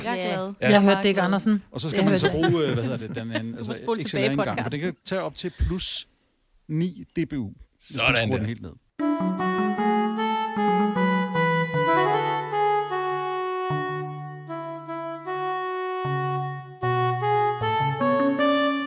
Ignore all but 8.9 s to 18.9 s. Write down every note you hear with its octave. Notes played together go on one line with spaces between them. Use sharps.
D4 E4
F#3
F#3 F#4
G#3
A3 G#4
A4
G#3 G#4
F#3
G#3
F#3 B4
E3 B4
D3 B4
E4
F#4
G#4
A4
G#4
F#4
D3
E4
E4
F#4
C#3
B2 F#4
G#4
A2 A4
C#3
B3 C#5
C#4
C#4 D5